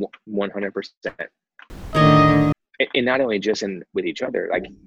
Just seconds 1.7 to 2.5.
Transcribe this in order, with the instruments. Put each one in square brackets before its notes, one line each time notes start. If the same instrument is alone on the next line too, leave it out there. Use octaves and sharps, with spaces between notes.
[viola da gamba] A2 D3 [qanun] D#3 C#5 [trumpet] D#5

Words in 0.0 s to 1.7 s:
100%